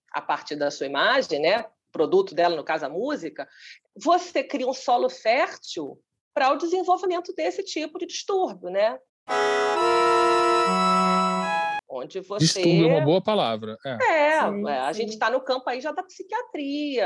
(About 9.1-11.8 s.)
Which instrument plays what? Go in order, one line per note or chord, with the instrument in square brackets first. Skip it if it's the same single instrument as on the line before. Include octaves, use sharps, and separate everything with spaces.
[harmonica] B3 C#4 E5 [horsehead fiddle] G#4
[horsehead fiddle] F4 A#4 [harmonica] E5 B5 E6
[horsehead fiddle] F#3
G#5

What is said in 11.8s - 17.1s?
Onde você. Distúrbio é uma boa palavra. É, é sim, a sim. gente está no campo aí já da psiquiatria.